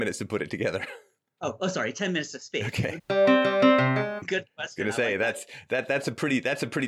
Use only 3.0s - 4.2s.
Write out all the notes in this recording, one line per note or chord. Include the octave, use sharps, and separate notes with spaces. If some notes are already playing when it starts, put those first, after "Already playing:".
G3
C4
G3
C4
C3
G#3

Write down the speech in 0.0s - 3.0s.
minutes to put it together? Oh, oh, sorry, ten minutes to speak. Okay,